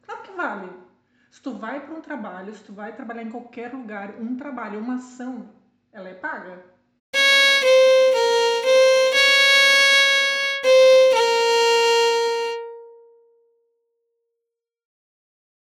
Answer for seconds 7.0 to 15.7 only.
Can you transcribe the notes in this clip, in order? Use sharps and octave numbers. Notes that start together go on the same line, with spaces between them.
C#5
C5
A#4
C5
C#5
C5
A#4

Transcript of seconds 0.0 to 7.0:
Claro que vale. Se tu vai para um trabalho, se tu vai trabalhar em qualquer lugar, um trabalho, uma ação, ela é paga.